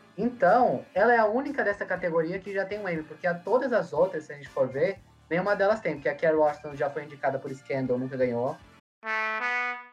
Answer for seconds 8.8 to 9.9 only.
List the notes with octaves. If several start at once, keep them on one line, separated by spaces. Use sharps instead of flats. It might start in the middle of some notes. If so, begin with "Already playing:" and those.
A3
B3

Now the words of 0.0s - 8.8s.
Então, ela é a única dessa categoria que já tem um M, porque a todas as outras, se a gente for ver, nenhuma delas tem, porque a Kerry Washington já foi indicada por Scandal, nunca ganhou.